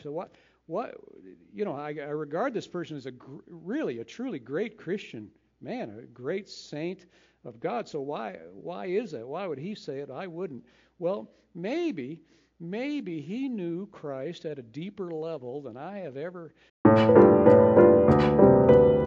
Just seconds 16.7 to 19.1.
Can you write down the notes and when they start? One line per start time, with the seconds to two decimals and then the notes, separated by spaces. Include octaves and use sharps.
16.85 A2
17.09 B4
17.15 G3 D4 F4 A4
17.46 A2 B4
17.76 G3 D4 F4 B4
18.08 D2
18.39 C3 G3
18.69 D2 B4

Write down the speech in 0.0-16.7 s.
So what what you know, I, I regard this person as a gr- really a truly great Christian man, a great saint of God. So why why is that? Why would he say it? I wouldn't. Well, maybe maybe he knew Christ at a deeper level than I have ever